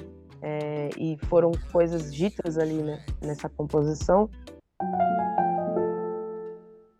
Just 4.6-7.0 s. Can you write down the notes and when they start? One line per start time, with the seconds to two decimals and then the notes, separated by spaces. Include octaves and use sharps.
4.80 F#3 G5
4.93 F#5
5.00 F5
5.10 A3
5.19 G#5
5.38 F3 G5
5.58 D#5
5.67 A3
5.76 A4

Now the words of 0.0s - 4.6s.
é, e foram coisas ditas ali né, nessa composição